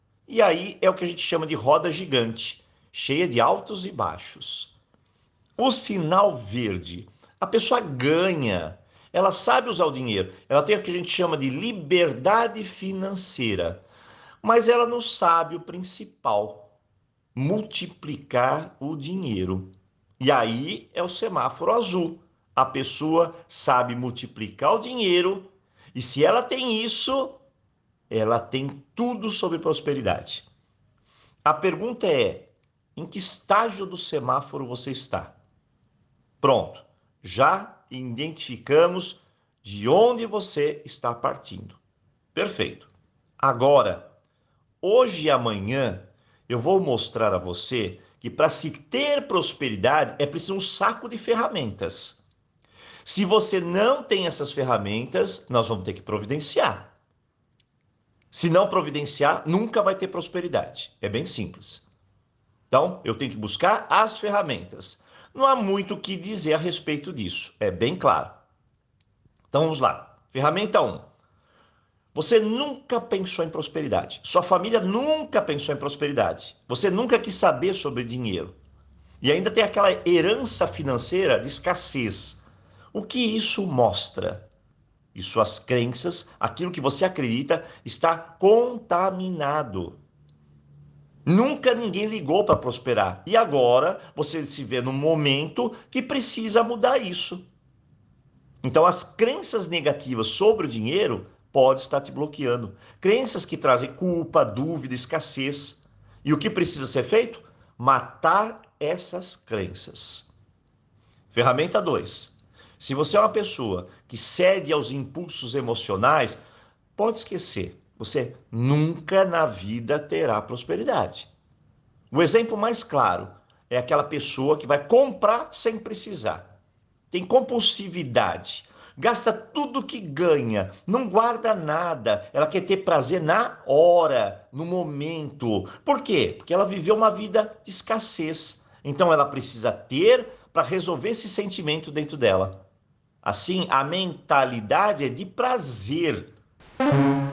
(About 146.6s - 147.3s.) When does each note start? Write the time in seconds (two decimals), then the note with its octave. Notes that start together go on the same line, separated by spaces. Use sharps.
146.80 C4
146.86 D4
146.92 C#3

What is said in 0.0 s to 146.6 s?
E aí é o que a gente chama de roda gigante, cheia de altos e baixos. O sinal verde, a pessoa ganha, ela sabe usar o dinheiro, ela tem o que a gente chama de liberdade financeira, mas ela não sabe o principal: multiplicar o dinheiro. E aí é o semáforo azul a pessoa sabe multiplicar o dinheiro e se ela tem isso, ela tem tudo sobre prosperidade. A pergunta é: em que estágio do semáforo você está? Pronto, já identificamos de onde você está partindo. Perfeito. Agora, hoje e amanhã, eu vou mostrar a você que para se ter prosperidade é preciso um saco de ferramentas. Se você não tem essas ferramentas, nós vamos ter que providenciar. Se não providenciar, nunca vai ter prosperidade. É bem simples. Então, eu tenho que buscar as ferramentas. Não há muito o que dizer a respeito disso. É bem claro. Então, vamos lá. Ferramenta 1. Você nunca pensou em prosperidade. Sua família nunca pensou em prosperidade. Você nunca quis saber sobre dinheiro. E ainda tem aquela herança financeira de escassez o que isso mostra? E suas crenças, aquilo que você acredita, está contaminado. Nunca ninguém ligou para prosperar. E agora você se vê num momento que precisa mudar isso. Então, as crenças negativas sobre o dinheiro podem estar te bloqueando. Crenças que trazem culpa, dúvida, escassez. E o que precisa ser feito? Matar essas crenças. Ferramenta 2 se você é uma pessoa que cede aos impulsos emocionais, pode esquecer, você nunca na vida terá prosperidade. O exemplo mais claro é aquela pessoa que vai comprar sem precisar. Tem compulsividade, gasta tudo que ganha, não guarda nada. Ela quer ter prazer na hora, no momento. Por quê? Porque ela viveu uma vida de escassez. Então ela precisa ter para resolver esse sentimento dentro dela. Assim, a mentalidade é de prazer